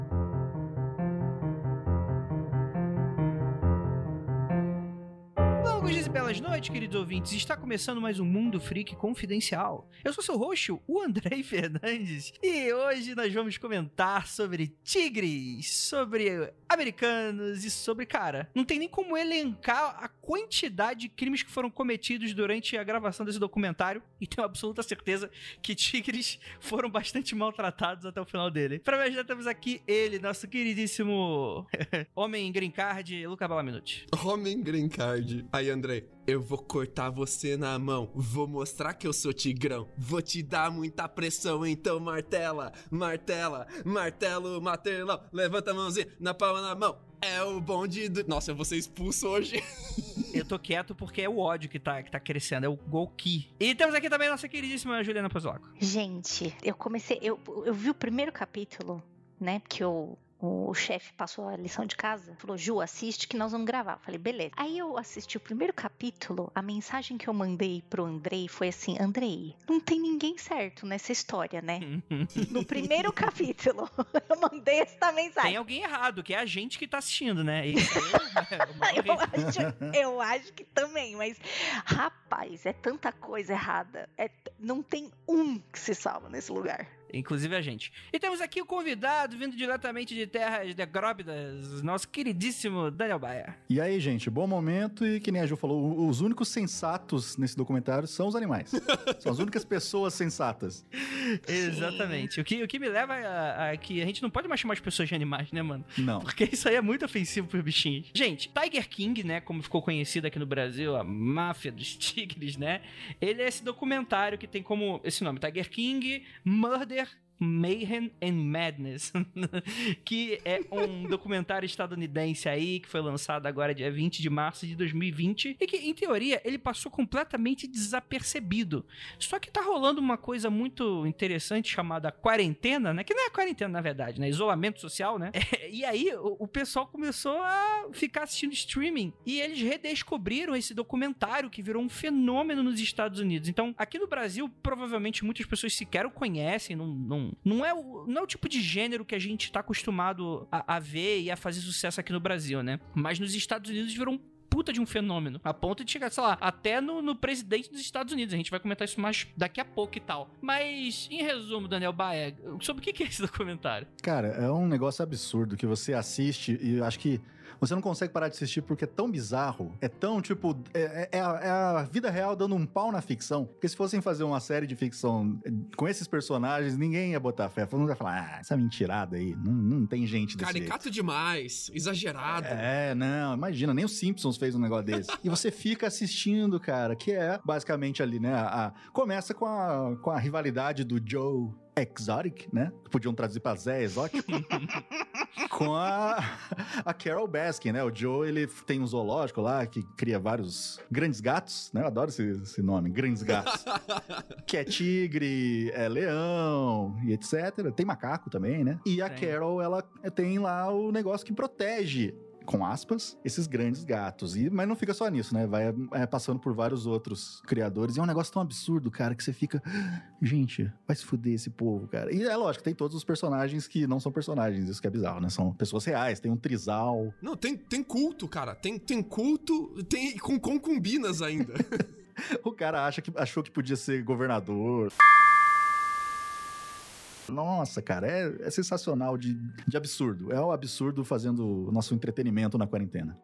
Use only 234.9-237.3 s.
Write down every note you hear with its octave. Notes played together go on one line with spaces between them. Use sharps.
D6 G#6 A6 C7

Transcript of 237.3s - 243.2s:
Nossa, cara, é, é sensacional de, de absurdo. É o absurdo fazendo o nosso entretenimento na quarentena.